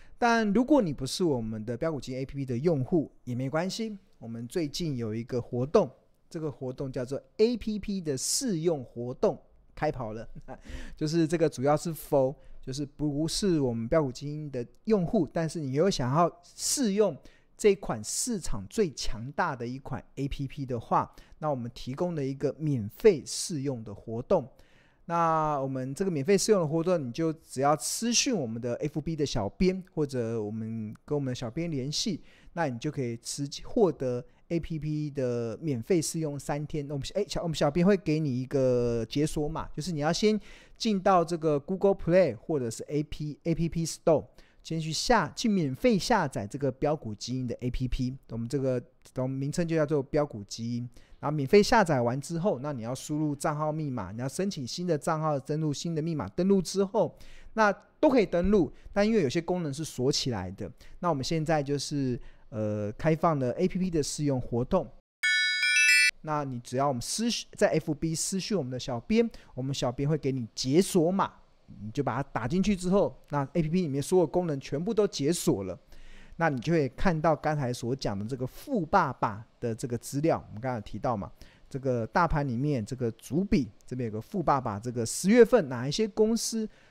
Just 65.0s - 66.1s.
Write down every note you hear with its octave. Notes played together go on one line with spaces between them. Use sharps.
F#6 A6 C#7
F#6 D7
E7
B6 D7